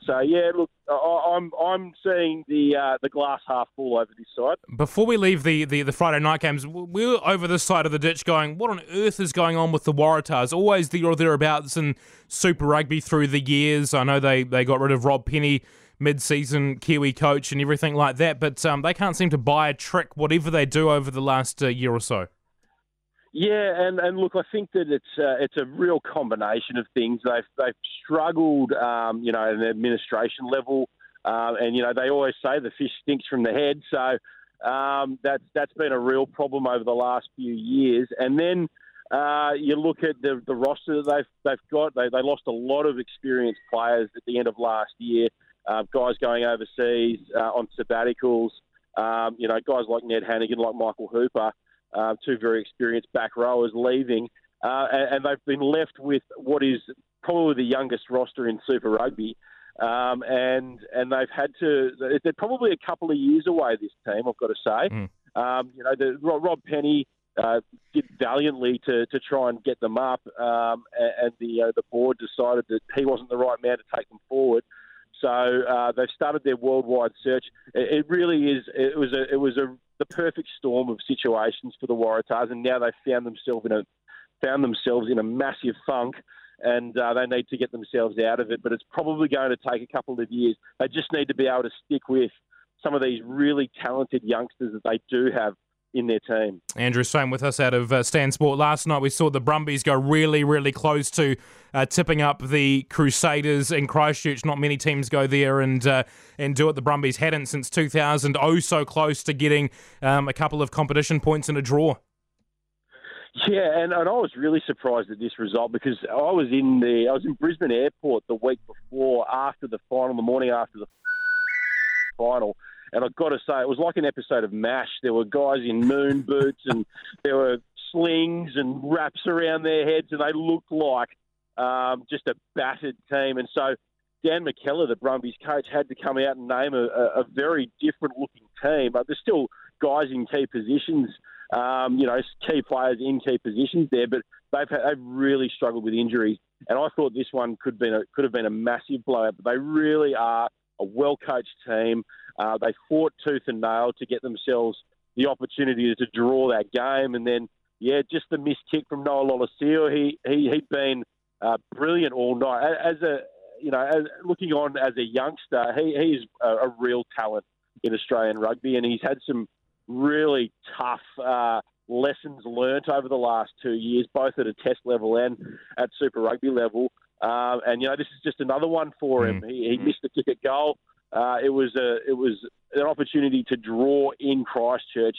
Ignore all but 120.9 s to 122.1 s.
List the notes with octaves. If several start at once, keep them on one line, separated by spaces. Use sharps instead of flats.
F#6
C#7
B6
G#6
B6
A6
B6